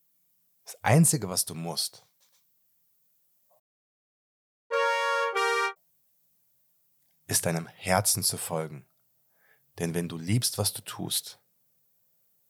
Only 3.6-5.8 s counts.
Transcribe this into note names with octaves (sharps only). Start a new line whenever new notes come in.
A#4 C#5
G4 A#4